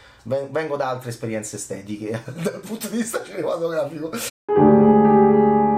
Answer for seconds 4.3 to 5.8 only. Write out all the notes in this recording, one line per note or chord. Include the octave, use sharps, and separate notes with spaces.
G#4
D2 D3 G#3 D4 G4
G#4
G4
G#4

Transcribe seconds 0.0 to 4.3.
vengo da altre esperienze estetiche. Dal punto di vista cinematografico